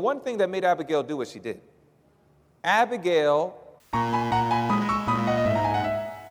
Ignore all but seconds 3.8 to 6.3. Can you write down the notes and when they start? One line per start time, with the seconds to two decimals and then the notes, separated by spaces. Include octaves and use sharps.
3.93 A#2 A#5 C#6
4.13 G#5 B5
4.32 A#2 F#5 A#5
4.51 G#5 B5
4.69 G#3 B5 D#6
4.89 C#6 E6
5.07 A#2 B5 D#6
5.27 D#5 F#5
5.37 D#5
5.45 G#2 E5
5.55 A#5
5.64 G#5
5.74 F#5
5.84 E5